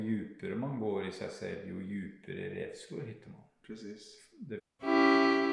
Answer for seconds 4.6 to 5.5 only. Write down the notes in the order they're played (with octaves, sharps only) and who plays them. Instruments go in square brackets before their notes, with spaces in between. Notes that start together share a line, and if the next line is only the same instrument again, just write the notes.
[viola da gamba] C#4 E4 G4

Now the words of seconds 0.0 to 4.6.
djupere man går i seg selv, jo djupere redslor hittar man. Precis. Det